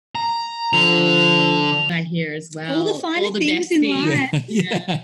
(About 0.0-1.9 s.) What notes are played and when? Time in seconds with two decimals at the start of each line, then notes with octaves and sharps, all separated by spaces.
0.15 A#5
0.73 D3 F3 F7